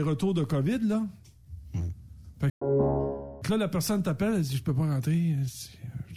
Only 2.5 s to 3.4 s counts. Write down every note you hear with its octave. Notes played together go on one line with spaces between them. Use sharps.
C#3
C#2